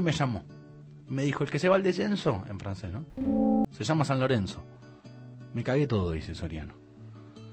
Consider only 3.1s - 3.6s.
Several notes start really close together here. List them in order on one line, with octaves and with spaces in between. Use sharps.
C4 C#4 A3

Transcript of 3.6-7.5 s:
Se llama San Lorenzo. Me cagué todo, dice Soriano.